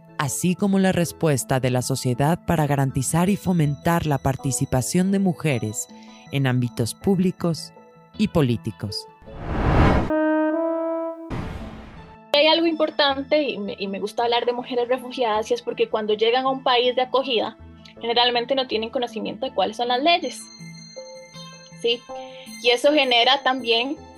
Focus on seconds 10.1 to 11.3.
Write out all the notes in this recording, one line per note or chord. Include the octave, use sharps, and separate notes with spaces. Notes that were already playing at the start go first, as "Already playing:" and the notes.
Already playing: D#4
E4